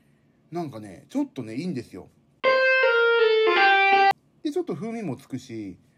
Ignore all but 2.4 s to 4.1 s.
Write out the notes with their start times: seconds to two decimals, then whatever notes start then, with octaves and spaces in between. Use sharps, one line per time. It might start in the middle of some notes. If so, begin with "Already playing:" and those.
2.45 C5
2.83 A#4
3.19 A4
3.47 F4
3.56 G4
3.93 G4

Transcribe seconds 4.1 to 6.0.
で、ちょっと風味もつくし、